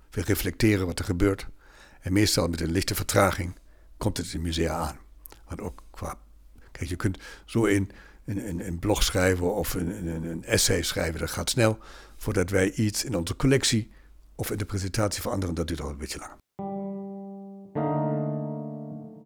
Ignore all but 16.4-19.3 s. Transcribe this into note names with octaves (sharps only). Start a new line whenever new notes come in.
G3
D3 A3 A#3 D#4 A#4